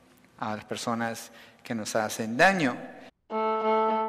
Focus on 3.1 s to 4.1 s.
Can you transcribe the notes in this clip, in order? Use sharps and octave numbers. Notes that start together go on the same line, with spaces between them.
A3
A3